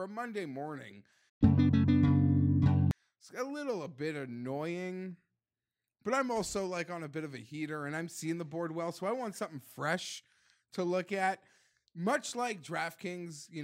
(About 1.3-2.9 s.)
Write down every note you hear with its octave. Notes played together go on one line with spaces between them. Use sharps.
F#2 C#3 A3 C#4
B3 D4
A3 C#4
B3 D4
F#2 C#3
F#2 C#3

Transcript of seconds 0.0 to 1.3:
a Monday morning,